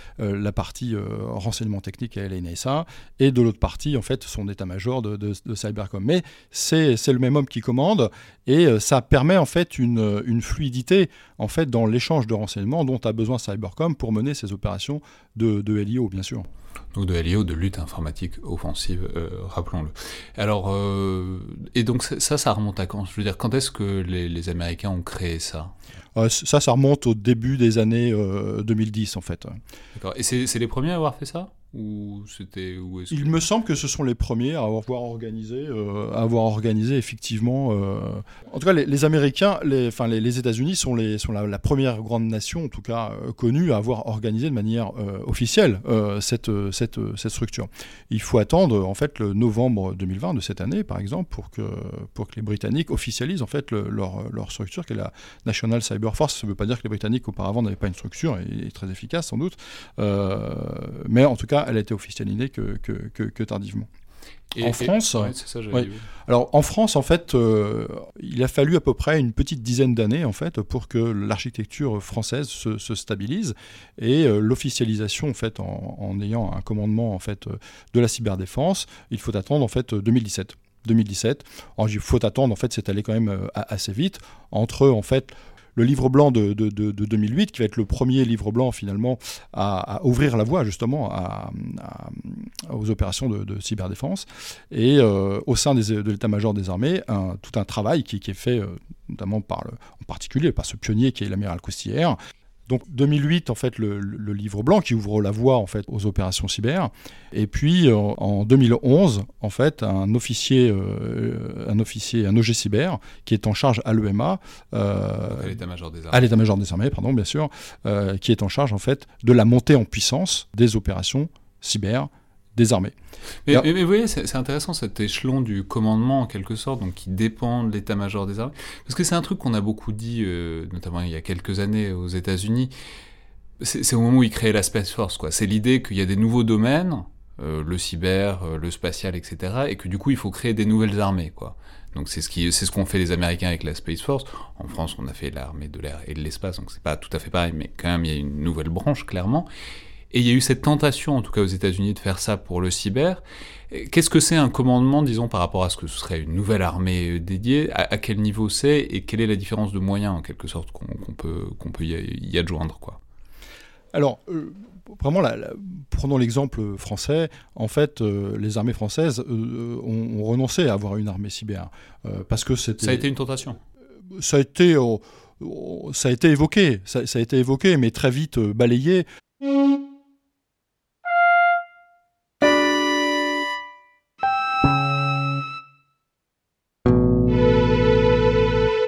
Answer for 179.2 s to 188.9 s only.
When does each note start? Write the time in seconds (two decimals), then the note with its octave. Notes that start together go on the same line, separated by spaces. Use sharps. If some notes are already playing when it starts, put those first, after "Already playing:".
179.40 C#4
181.06 F5
182.42 D4 F#4 G#4 D5 B5
184.23 G5 E6
184.64 C#3 C#4
186.86 A1 B2
187.25 A4 B4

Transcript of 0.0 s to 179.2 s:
euh, la partie euh, renseignement technique et l'NSA, et de l'autre partie, en fait, son état-major de, cybercom. Mais c'est le même homme qui commande, et ça permet en fait une, une fluidité en fait dans l'échange de renseignements dont a besoin cybercom pour mener ses opérations de, de LIO, bien sûr donc de LIO, de lutte informatique offensive, euh, rappelons-le. Alors, euh, et donc ça, ça remonte à quand? Je veux dire, quand est-ce que les, les Américains ont créé ça? Euh, Ça, ça remonte au début des années 2010, en fait. D'accord. Et c'est les premiers à avoir fait ça? Ou c'était Il me semble que ce sont les premiers à avoir organisé, euh, à avoir organisé effectivement. Euh, en tout cas, les, Américains, les, enfin les, les États-Unis sont, les, sont la, première grande nation, en tout cas euh, connue, à avoir organisé de manière officielle cette, cette, cette structure. Il faut attendre en fait le novembre 2020 de cette année, par exemple, pour que pour que les Britanniques officialisent en fait leur, leur structure, qui est la National Cyber Force. Ça ne veut pas dire que les Britanniques auparavant n'avaient pas une structure et, et très efficace sans doute, mais en tout cas elle a été officialisée que, que, tardivement. en France, alors en France, en fait, euh, il a fallu à peu près une petite dizaine d'années en fait pour que l'architecture française se, stabilise et euh, l'officialisation en fait en, ayant un commandement en fait de la cyberdéfense, il faut attendre en fait 2017. 2017. il faut attendre, en fait, c'est allé quand même euh, assez vite entre en fait le livre blanc de, 2008, qui va être le premier livre blanc finalement à, ouvrir la voie justement aux opérations de, cyberdéfense, et euh, au sein de l'état-major des armées, tout un travail qui, est fait euh, notamment par en particulier par ce pionnier qui est l'amiral Coustillère, donc 2008 en fait le, livre blanc qui ouvre la voie en fait aux opérations cyber. Et puis euh, en 2011 en fait un officier euh, un officier un OG cyber qui est en charge à l'EMA euh, à l'état-major des armées. à l'état-major des armées pardon bien sûr qui est en charge en fait de la montée en puissance des opérations cyber des armées. Mais, vous voyez, c'est intéressant cet échelon du commandement en quelque sorte, donc qui dépend de l'état-major des armées, parce que c'est un truc qu'on a beaucoup dit, euh, notamment il y a quelques années aux États-Unis. C'est au moment où ils créaient la Space Force, quoi. C'est l'idée qu'il y a des nouveaux domaines, euh, le cyber, euh, le spatial, etc., et que du coup il faut créer des nouvelles armées, quoi. Donc c'est ce qui, c'est ce qu'ont fait les Américains avec la Space Force. En France, on a fait l'armée de l'air et de l'espace, donc c'est pas tout à fait pareil, mais quand même il y a une nouvelle branche clairement. Et il y a eu cette tentation, en tout cas aux États-Unis, de faire ça pour le cyber. Qu'est-ce que c'est un commandement, disons, par rapport à ce que ce serait une nouvelle armée dédiée? À, quel niveau c'est? Et quelle est la différence de moyens, en quelque sorte, qu'on peut, qu'on peut y, adjoindre, quoi? Alors, euh, vraiment, prenons l'exemple français. En fait, euh, les armées françaises euh, ont, renoncé à avoir une armée cyber parce que c'était. Ça a été une tentation. Ça a été ça a été évoqué, ça, a été évoqué, mais très vite euh, balayé